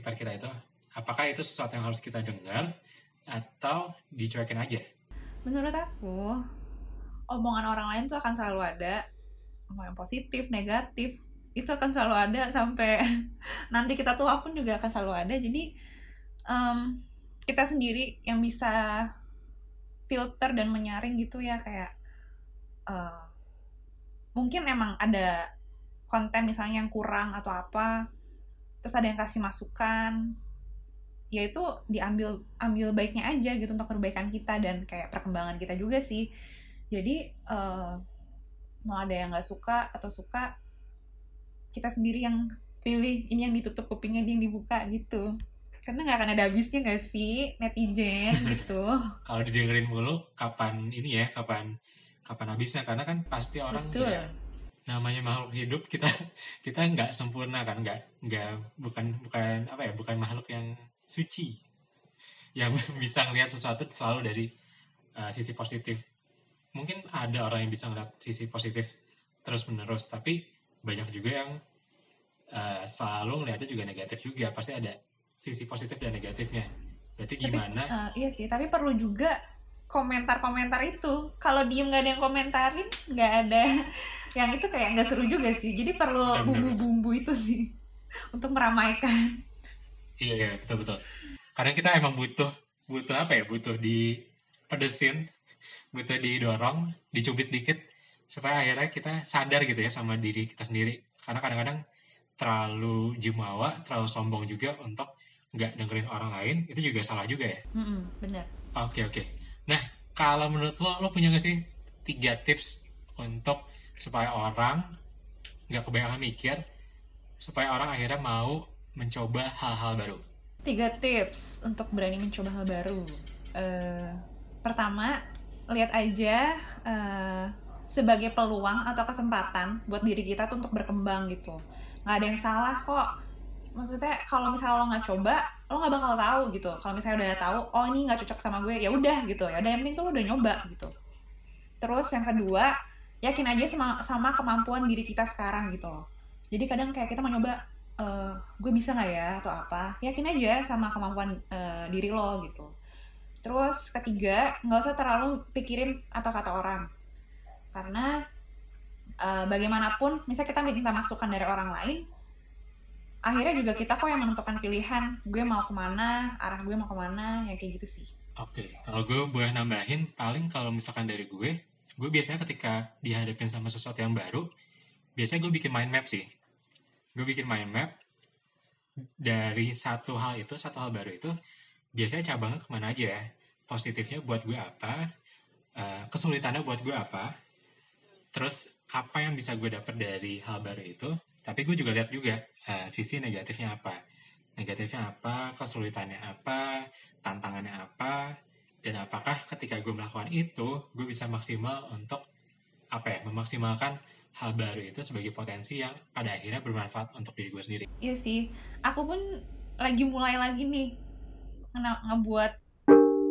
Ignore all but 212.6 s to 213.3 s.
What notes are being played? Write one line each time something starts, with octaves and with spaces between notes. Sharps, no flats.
D4 G4 A#4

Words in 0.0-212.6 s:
sekitar kita itu? Apakah itu sesuatu yang harus kita dengar atau dicuekin aja? Menurut aku omongan orang lain tuh akan selalu ada. Omongan positif negatif itu akan selalu ada sampai nanti kita tua pun juga akan selalu ada. Jadi um, kita sendiri yang bisa filter dan menyaring gitu ya kayak uh, mungkin emang ada konten misalnya yang kurang atau apa terus ada yang kasih masukan ya itu diambil ambil baiknya aja gitu untuk perbaikan kita dan kayak perkembangan kita juga sih. Jadi uh, mau ada yang nggak suka atau suka kita sendiri yang pilih ini yang ditutup kupingnya ini yang dibuka gitu karena nggak akan ada habisnya nggak sih netizen gitu? Kalau didengerin mulu kapan ini ya kapan kapan habisnya? Karena kan pasti orang Betul. ya namanya makhluk hidup kita kita nggak sempurna kan nggak nggak bukan bukan apa ya bukan makhluk yang suci. Yang bisa ngelihat sesuatu selalu dari uh, sisi positif. Mungkin ada orang yang bisa ngeliat sisi positif terus menerus tapi banyak juga yang uh, selalu ngeliatnya juga negatif juga pasti ada sisi positif dan negatifnya. Berarti gimana? tapi, uh, iya sih tapi perlu juga komentar-komentar itu. Kalau diem nggak ada yang komentarin nggak ada. Yang itu kayak nggak seru juga sih. Jadi perlu bumbu-bumbu itu sih untuk meramaikan. Iya iya betul betul. Karena kita emang butuh butuh apa ya? Butuh di pedesin butuh didorong, dicubit dikit supaya akhirnya kita sadar gitu ya sama diri kita sendiri. Karena kadang-kadang terlalu jumawa, terlalu sombong juga untuk nggak dengerin orang lain, itu juga salah juga ya. Mm -mm, bener. Oke oke. Nah kalau menurut lo, lo punya nggak sih tiga tips untuk supaya orang nggak kebanyakan mikir, supaya orang akhirnya mau mencoba hal-hal baru? Tiga tips untuk berani mencoba hal baru. Uh, pertama, lihat aja uh, sebagai peluang atau kesempatan buat diri kita tuh untuk berkembang gitu nggak ada yang salah kok maksudnya kalau misalnya lo nggak coba lo nggak bakal tahu gitu. Kalau misalnya udah tahu oh ini nggak cocok sama gue ya udah gitu. Ya udah yang penting tuh lo udah nyoba gitu. Terus yang kedua yakin aja sama sama kemampuan diri kita sekarang gitu. Loh jadi kadang kayak kita mau nyoba uh, gue bisa nggak ya atau apa yakin aja sama kemampuan uh, diri lo gitu. Terus ketiga, nggak usah terlalu pikirin apa kata orang. Karena uh, bagaimanapun, misalnya kita minta masukan dari orang lain, akhirnya juga kita kok yang menentukan pilihan. Gue mau ke mana, arah gue mau ke mana, yang kayak gitu sih. Oke, okay. kalau gue boleh nambahin, paling kalau misalkan dari gue, gue biasanya ketika dihadapin sama sesuatu yang baru, biasanya gue bikin mind map sih. Gue bikin mind map dari satu hal itu, satu hal baru itu, biasanya cabangnya ke mana aja ya positifnya buat gue apa uh, kesulitannya buat gue apa terus apa yang bisa gue dapat dari hal baru itu tapi gue juga lihat juga uh, sisi negatifnya apa? Negatifnya apa? Kesulitannya apa? Tantangannya apa? Dan apakah ketika gue melakukan itu gue bisa maksimal untuk apa ya memaksimalkan hal baru itu sebagai potensi yang pada akhirnya bermanfaat untuk diri gue sendiri. Iya sih, aku pun lagi mulai lagi nih nge ngebuat